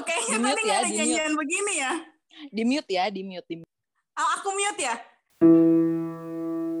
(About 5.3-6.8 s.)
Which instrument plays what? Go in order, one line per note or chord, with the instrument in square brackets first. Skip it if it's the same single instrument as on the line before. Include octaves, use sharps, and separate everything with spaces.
[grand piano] E3